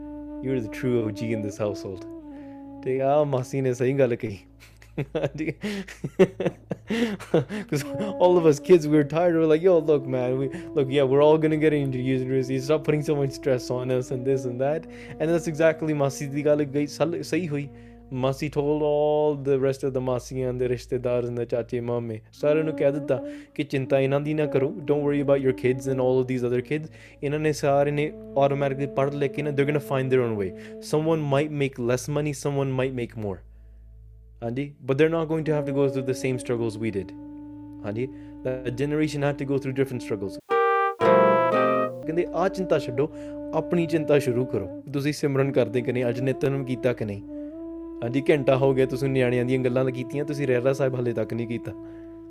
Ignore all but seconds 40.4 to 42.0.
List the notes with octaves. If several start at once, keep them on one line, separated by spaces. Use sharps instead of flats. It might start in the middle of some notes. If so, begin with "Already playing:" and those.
G4 A#4
B2 F3 G3 A3 E4 A#4
A3 C4 G4 D#5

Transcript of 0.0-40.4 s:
you are the true OG in this household ਤੇ ਆ ਮਾਸੀ ਨੇ ਸਹੀ ਗੱਲ ਕਹੀ। because all of us kids we were tired we were like yo look man we look yeah we're all gonna get into university stop putting so much stress on us and this and that and that's exactly masi di gal gahi sal- sahi hui ਮਾਸੀ told all the rest of the ਮਾਸੀਆਂ ਦੇ ਰਿਸ਼ਤੇਦਾਰ and the ਚਾਚੇ ਮਾਮੇ ਸਾਰਿਆਂ ਨੂੰ ਕਹਿ ਦਿੱਤਾ ਕਿ ਚਿੰਤਾ ਇਹਨਾਂ ਦੀ ਨਾ ਕਰੋ don't worry about your kids and all of these other kids ਇਹਨਾਂ ਨੇ ਸਾਰੇ ਨੇ automatically ਪੜ੍ਹ ਲੈ ਕੇ ਨਾ they're gonna find their own way someone might make less money someone might make more ਹਾਂਜੀ but they're not going to have to go through the same struggles we did. ਹਾਂਜੀ the generation had to go through different struggles.